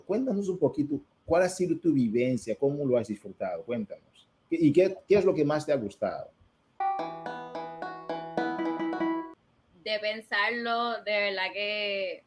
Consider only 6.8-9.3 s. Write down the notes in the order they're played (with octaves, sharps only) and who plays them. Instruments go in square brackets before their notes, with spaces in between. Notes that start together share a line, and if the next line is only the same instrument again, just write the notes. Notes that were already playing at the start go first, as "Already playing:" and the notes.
Already playing: [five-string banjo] F#4 [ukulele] G4
[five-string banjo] E3
B3
E3
F#4
E3
[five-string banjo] B3 [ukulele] E4
[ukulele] E4
[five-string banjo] E3
[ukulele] E4
[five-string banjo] F#4
[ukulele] E4